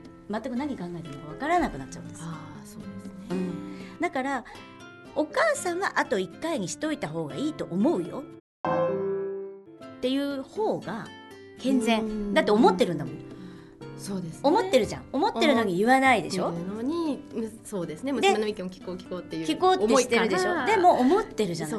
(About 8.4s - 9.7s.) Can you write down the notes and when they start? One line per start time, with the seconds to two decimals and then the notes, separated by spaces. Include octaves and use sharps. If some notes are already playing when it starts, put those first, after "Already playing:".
8.65 E3 C5
8.88 G3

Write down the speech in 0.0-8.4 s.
全く何考えてるのかわからなくなっちゃうんです。ああそうですね。うん、だから お母さんはあと1回にしといた方がいいと思うよ